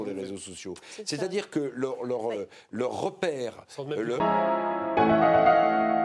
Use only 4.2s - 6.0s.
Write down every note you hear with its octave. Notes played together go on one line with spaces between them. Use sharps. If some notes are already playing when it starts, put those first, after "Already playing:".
Already playing: F3 G#3 C#4 E4 G#5 A#5
E3 A3 C#4 F#5 G#5
E5 F#5
D#5 F5
E5 F#5
D#5 F5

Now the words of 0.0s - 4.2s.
les réseaux sociaux. C'est-à-dire que leur, leur, leur repère,